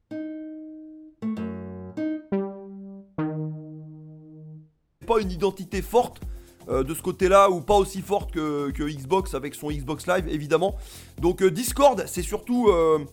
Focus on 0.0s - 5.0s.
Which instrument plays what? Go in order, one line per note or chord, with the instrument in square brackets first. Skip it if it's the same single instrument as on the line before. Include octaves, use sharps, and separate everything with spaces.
[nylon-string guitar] D#4
A3
F#2
D#4
[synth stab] G3
D#3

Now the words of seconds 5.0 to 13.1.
pas une identité forte de ce côté-là ou pas aussi forte que, Xbox avec son Xbox Live évidemment. Donc Discord c'est surtout